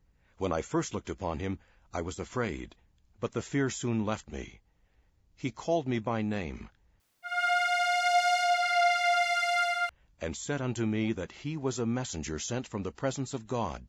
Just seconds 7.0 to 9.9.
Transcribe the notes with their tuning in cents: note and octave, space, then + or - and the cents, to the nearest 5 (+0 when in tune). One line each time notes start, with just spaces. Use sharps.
F5 +25
F5 +5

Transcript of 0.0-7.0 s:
When I first looked upon him, I was afraid, but the fear soon left me. He called me by name,